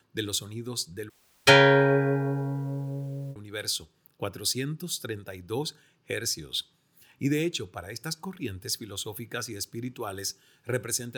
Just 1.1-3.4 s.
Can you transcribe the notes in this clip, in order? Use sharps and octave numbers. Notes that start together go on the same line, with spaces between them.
C#3 A#4 B4 G5 G#5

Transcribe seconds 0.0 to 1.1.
de los sonidos del